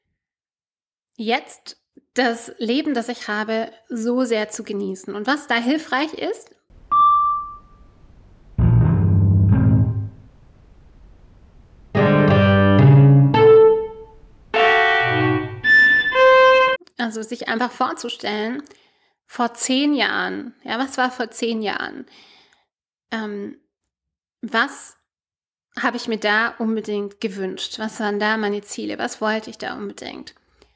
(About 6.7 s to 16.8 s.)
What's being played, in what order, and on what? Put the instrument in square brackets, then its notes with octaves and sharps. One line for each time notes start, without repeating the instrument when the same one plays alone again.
[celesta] D6
[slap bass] A#1 E2 F3
E2 G2 E3 F3
D#1 G#2 B3 C4
[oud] D3 G3 G#3
G2 G3
C#3
A4
[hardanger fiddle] F#4 G4 [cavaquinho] A4 F5 A5
[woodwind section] G#2 B2
[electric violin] A6
C5